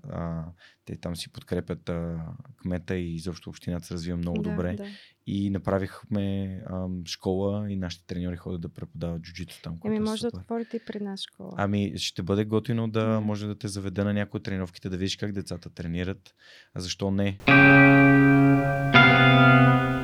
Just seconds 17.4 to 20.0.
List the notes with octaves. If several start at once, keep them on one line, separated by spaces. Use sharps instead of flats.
C#3 G4
C3 B3 F5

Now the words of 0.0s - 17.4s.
А, те там си подкрепят а, кмета и изобщо общината се развива много да, добре. Да. И направихме а, школа и нашите треньори ходят да преподават джуджито там. Еми, е може да отворите и при нас школа. Ами, ще бъде готино да Да. може да те заведа на някои тренировките, да видиш как децата тренират. А защо не?